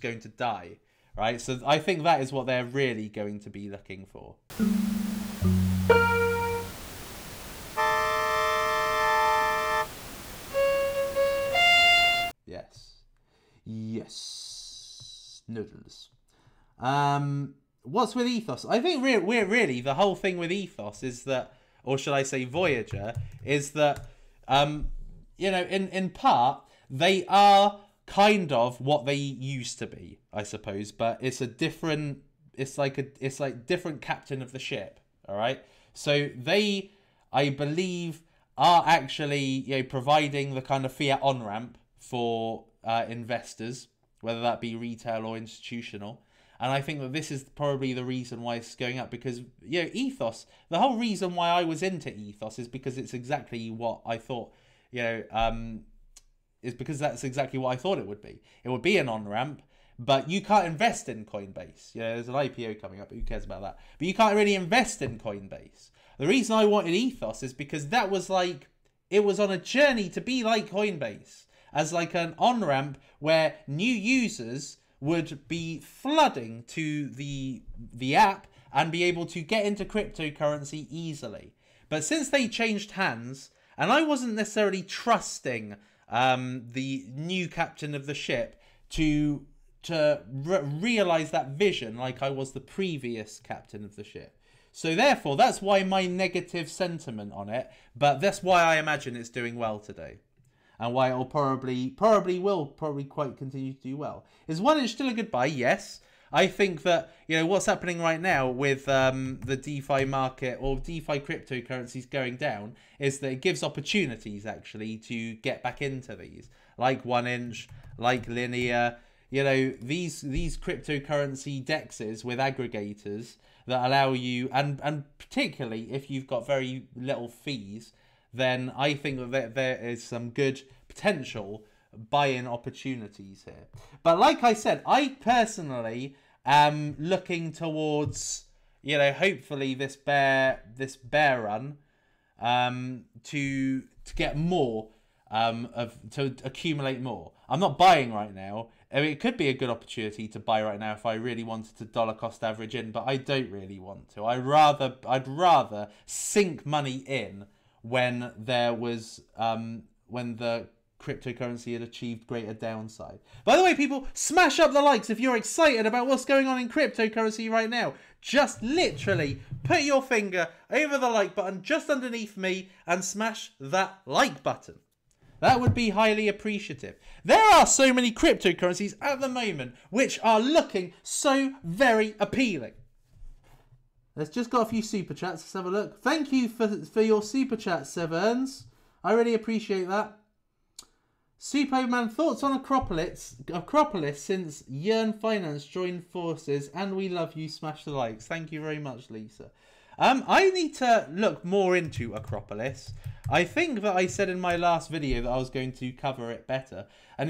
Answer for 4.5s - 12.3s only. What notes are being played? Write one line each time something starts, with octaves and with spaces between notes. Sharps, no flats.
G3 A3
F#2 F#3
A#4 F6
A4 D#5 A5 C6 D6
C#5
C#5
F5